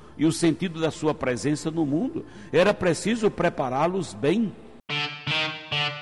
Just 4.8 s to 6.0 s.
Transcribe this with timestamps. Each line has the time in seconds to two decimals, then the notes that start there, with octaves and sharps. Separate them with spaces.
4.90 D3
5.27 D3
5.31 D#3
5.72 D3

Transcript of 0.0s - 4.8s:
e o sentido da sua presença no mundo. Era preciso prepará-los bem,